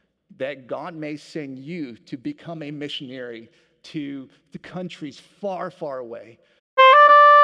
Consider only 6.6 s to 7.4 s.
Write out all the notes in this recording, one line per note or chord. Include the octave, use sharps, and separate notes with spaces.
C5
D5
D5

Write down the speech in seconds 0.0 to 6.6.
that God may send you to become a missionary to the countries far, far away